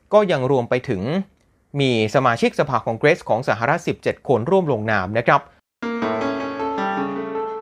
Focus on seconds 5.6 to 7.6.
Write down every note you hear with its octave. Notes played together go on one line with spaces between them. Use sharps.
A#3
A2
C#4
C#4
A4
G3
C#3
A3
A4